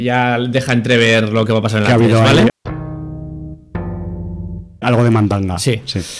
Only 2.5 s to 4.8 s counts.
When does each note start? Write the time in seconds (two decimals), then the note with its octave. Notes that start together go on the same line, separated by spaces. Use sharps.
2.65 E1 B1 D#3
3.75 G#1 E2 G2 F3